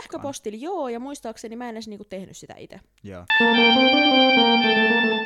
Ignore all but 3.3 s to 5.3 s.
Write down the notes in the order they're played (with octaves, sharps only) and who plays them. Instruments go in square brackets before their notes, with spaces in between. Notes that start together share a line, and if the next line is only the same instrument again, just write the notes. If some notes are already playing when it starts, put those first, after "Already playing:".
Already playing: [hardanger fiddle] A5
[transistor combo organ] A#3
[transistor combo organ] A#3 [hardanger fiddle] G5
[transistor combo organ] C4
D4
C4
A#3
[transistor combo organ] A3 [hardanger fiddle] A5
[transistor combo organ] A3
A#3
A3